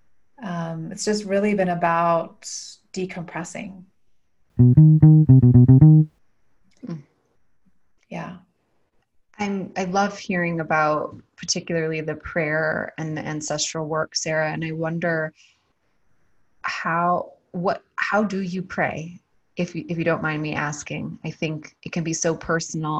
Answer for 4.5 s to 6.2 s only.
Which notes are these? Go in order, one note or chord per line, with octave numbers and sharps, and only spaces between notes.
B2
D#3
D#3
C3
B2
B2
C3
D#3